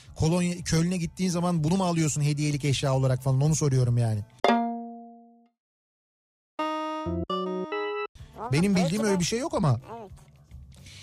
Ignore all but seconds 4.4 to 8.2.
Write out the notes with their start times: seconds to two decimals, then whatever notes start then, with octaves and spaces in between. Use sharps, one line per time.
4.44 A#3 F5
6.59 D#4
7.06 F2 F3 E4
7.30 F#3 D5
7.46 D#4
7.72 G#4 B5 E6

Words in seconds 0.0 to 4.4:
Kolonya Köln'e gittiğin zaman bunu mu alıyorsun hediyelik eşya olarak falan onu soruyorum yani.